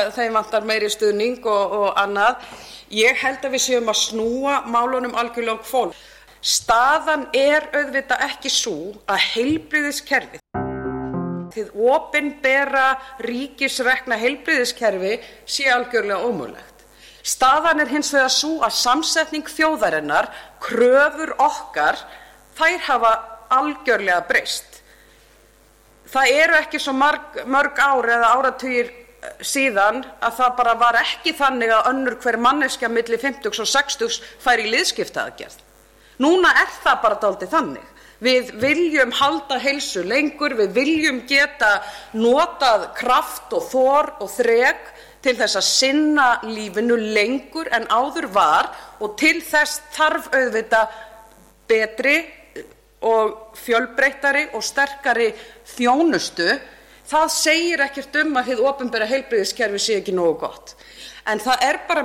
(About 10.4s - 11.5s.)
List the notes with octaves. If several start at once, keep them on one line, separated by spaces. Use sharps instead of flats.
C2
C3
F3